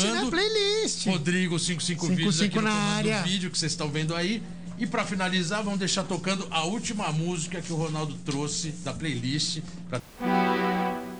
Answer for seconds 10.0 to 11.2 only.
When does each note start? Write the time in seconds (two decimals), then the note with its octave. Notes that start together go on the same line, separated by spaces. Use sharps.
10.20 F#3 B3 E4 F#4 G4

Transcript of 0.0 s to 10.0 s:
né? Playlist. Rodrigo 55 vídeos 55 aqui no na área. do vídeo que vocês estão vendo aí. E pra finalizar, vamos deixar tocando a última música que o Ronaldo trouxe da playlist pra